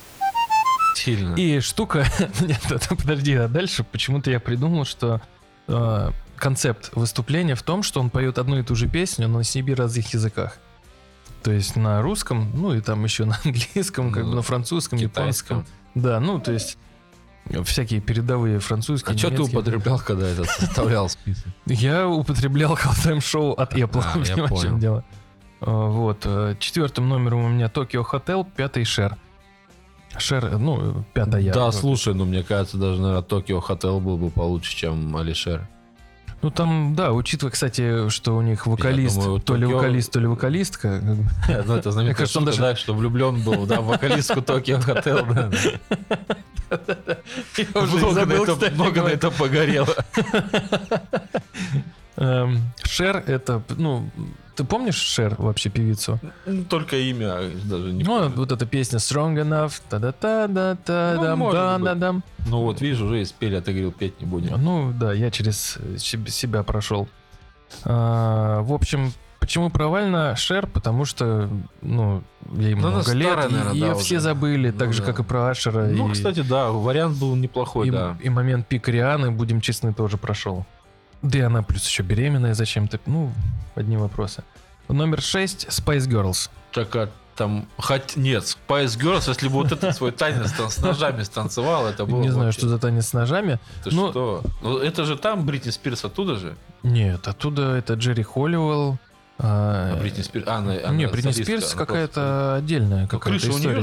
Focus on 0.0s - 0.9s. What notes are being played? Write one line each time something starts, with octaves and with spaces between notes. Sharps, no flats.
G5
A#5
A5
C6
E6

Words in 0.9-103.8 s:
Сильно. И штука... Нет, подожди, а дальше почему-то я придумал, что э, концепт выступления в том, что он поет одну и ту же песню, но на семи разных языках. То есть на русском, ну и там еще на английском, как Ну, бы на французском, китайском. японском. Да, ну то есть всякие передовые французские. А что ты употреблял, когда этот составлял список? Я употреблял Halftime шоу от Apple, А, я в чем понял. дело. А, Вот. э, Четвертым номером у меня Tokyo Hotel, пятый Шер. Шер, ну, пятая. Да, слушай, ну мне кажется, даже, наверное, Токио Хотел был бы получше, чем Алишер. Ну там, да, учитывая, кстати, что у них вокалист, думаю, то ли Tokyo- вокалист, то ли вокалистка. как бы. Ну, это знаменитая шутка, даже- да, что влюблен был, да, в вокалистку Токио Хотел. да. И Много на это- много на это погорело. Эм, Шер это, ну, ты помнишь Шер вообще певицу? Ну, Только имя даже не Ну, помню. вот эта песня Strong Enough, та да та да та Ну, дам может да быть. да дам Ну вот, видишь, уже и спели, а ты говорил, петь не будем. Ну, да, я через себ- себя прошел. А, в общем, почему провально Шер? Потому что, ну, ей Ну, она много лет, старая, и наверное, ее да, все уже. забыли, Ну, так же, да. как и про Ашера. Ну, и, кстати, да, вариант был неплохой, и, да. и момент пика Рианы, будем честны, тоже прошел. Да и она плюс еще беременная зачем-то. Ну, одни вопросы. Номер 6 Spice Girls. Так, а там... Хоть... Нет, Spice Girls, если бы вот этот свой танец там с ножами станцевал, это было Не знаю, вообще- что за танец с ножами. Ты ну- что? Ну, это же там Бритни Спирс оттуда же? Нет, оттуда это Джерри Холливелл. а, А Бритни Спирс... А, она, Не, она Бритни солистка, Спирс какая-то отдельная какая-то крыша у история.